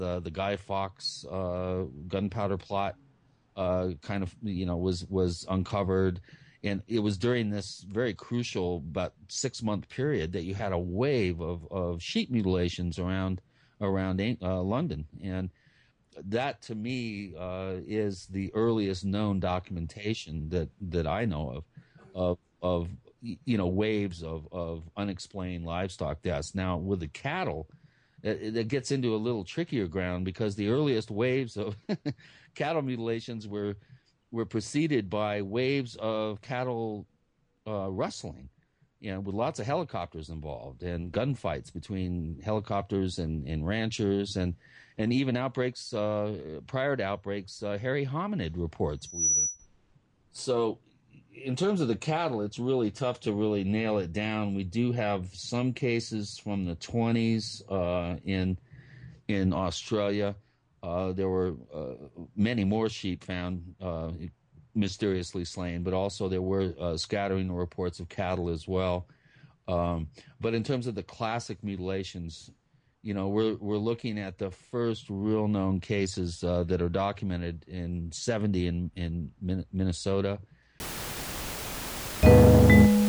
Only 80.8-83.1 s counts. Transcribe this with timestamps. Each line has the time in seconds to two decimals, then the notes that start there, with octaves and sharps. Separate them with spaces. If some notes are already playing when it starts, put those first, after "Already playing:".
82.23 D#2 G#2 B2 B4 D#5
82.70 G#3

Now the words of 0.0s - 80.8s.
Uh, the Guy Fawkes uh, gunpowder plot uh, kind of you know was was uncovered, and it was during this very crucial about six month period that you had a wave of, of sheep mutilations around around uh, London, and that to me uh, is the earliest known documentation that that I know of of of you know waves of of unexplained livestock deaths. Now with the cattle, it gets into a little trickier ground because the earliest waves of cattle mutilations were were preceded by waves of cattle uh, rustling, you know, with lots of helicopters involved and gunfights between helicopters and, and ranchers and and even outbreaks uh, prior to outbreaks, uh, hairy hominid reports, believe it or not. So, in terms of the cattle, it's really tough to really nail it down. We do have some cases from the 20s uh, in in Australia. Uh, there were uh, many more sheep found uh, mysteriously slain, but also there were uh, scattering reports of cattle as well. Um, but in terms of the classic mutilations, you know, we're we're looking at the first real known cases uh, that are documented in '70 in in Minnesota,